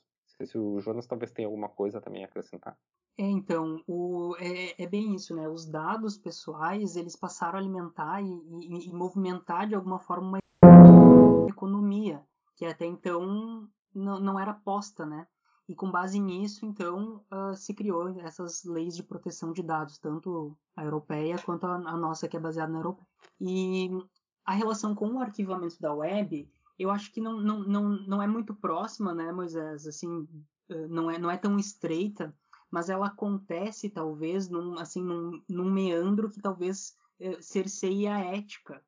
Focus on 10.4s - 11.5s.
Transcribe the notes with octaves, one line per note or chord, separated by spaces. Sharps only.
B1 A2 E3 F3 G#3 B3